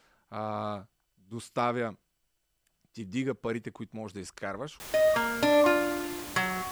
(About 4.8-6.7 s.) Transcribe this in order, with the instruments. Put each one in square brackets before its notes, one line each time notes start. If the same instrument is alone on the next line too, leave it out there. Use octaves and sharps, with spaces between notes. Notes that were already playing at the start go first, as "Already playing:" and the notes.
[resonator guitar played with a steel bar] D#5
A#3
D4
F4
F#3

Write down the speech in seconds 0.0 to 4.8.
а, доставя ти дига парите, които можеш да изкарваш.